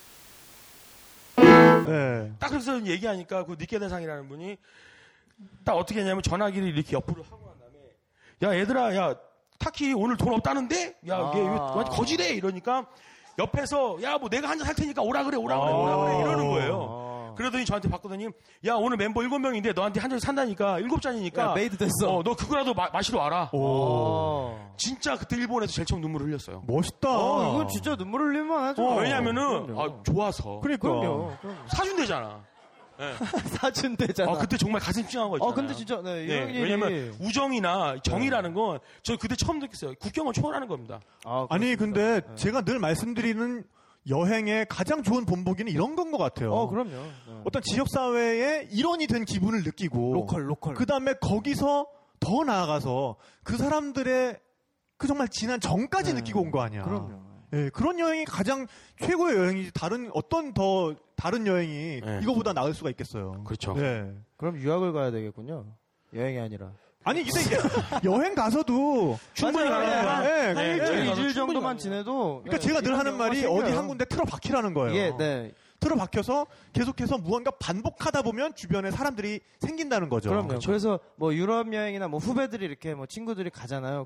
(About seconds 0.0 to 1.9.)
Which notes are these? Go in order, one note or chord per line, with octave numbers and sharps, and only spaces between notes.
E3 A3 B3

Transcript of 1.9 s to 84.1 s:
네. 딱 그래서 얘기하니까 그 이케다상이라는 분이 딱 어떻게 했냐면 전화기를 이렇게 옆으로 하고 난 다음에 야 얘들아 야 타키 오늘 돈 없다는데 야 아. 얘 완전 거지래 이러니까 옆에서 야 뭐 내가 한잔살 테니까 오라 그래 오라 그래 오라 그래 이러는 거예요. 아. 그러더니 저한테 봤거든요. 야 오늘 멤버 일곱 명인데 너한테 한 잔 산다니까 일곱 잔이니까 야, made 됐어. 어, 너 그거라도 마, 마시러 와라. 오. 어. 진짜 그때 일본에서 제일 처음 눈물을 흘렸어요. 멋있다. 어, 이건 진짜 눈물 흘릴만 하죠. 어, 왜냐면은. 아, 좋아서 그러니까. 그럼요. 그럼. 사준대잖아. 사준대잖아. 아, 그때 정말 가슴 찡한 거 있잖아요. 어, 근데 진짜, 네, 이런 네. 왜냐면 우정이나 정이라는 건 저 그때 처음 느꼈어요. 국경을 초월하는 겁니다. 아, 아니 근데. 네. 제가 늘 말씀드리는 여행의 가장 좋은 본보기는 이런 건 것 같아요. 어, 그럼요. 네. 어떤 지역 사회의 일원이 된 기분을 느끼고 local, local. 그 다음에 거기서 더 나아가서 그 사람들의 그 정말 지난 정까지 느끼고 온 거 아니야. 네. 그럼요. 예, 그런 여행이 가장 최고의 여행이지 다른 어떤 더 다른 여행이 네. 이거보다 나을 수가 있겠어요. 그렇죠. 예. 그럼 유학을 가야 되겠군요. 여행이 아니라. 아니 근데 이게 여행 가서도 충분히 맞아요. 가능하다. 예, 한 네, 일주일, 이주일 정도만. 지내도. 그러니까 네, 제가 늘 이런 하는 말이 어디. 한 군데 틀어 박히라는 거예요. 예, 네. 틀어박혀서 계속해서 무언가 반복하다 보면 주변에 사람들이 생긴다는 거죠. 그럼요. 그래서뭐 유럽 여행이나 뭐 후배들이 이렇게 뭐 친구들이 가잖아요.